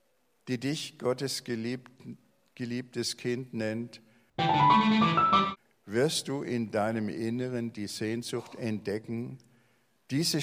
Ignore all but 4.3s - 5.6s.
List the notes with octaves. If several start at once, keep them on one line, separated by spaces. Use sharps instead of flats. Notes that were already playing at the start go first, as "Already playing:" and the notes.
E3 G5
D3 A5
B5
A3 C#6
A3
A3
E3 D6
E6
G3 D6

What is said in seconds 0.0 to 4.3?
die dich Gottes geliebtes Kind nennt,